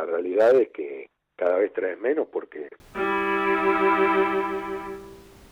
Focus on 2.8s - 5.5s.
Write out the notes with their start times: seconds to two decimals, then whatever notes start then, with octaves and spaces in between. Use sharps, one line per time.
2.96 G3 E4